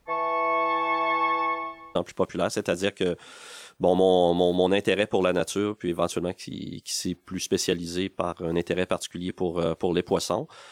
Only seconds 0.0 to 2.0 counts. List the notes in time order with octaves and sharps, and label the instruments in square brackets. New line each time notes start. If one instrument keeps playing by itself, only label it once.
[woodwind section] E3 A5 C#6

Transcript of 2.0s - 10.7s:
en plus populaire, c'est-à-dire que bon mon, mon, mon, intérêt pour la nature, puis éventuellement qui, qui s'est plus spécialisé par un intérêt particulier pour pour les poissons,